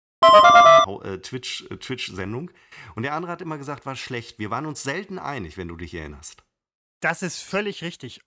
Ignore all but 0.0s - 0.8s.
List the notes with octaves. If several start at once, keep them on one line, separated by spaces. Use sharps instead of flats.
E5 C6
D#5
F5 D6
F5
E5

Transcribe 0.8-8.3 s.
Hau- äh, Twitch, äh, Twitch-Sendung. Und der andere hat immer gesagt, war schlecht. Wir waren uns selten einig, wenn du dich erinnerst. Das ist völlig richtig.